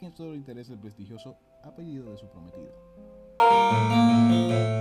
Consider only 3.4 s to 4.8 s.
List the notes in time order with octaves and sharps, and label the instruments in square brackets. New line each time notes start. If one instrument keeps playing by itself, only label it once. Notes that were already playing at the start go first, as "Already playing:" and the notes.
Already playing: [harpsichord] F4 [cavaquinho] A#4
[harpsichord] G3
A2
A#3
A2
F3
A2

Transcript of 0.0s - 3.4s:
quien solo le interesa el prestigioso apellido de su prometido.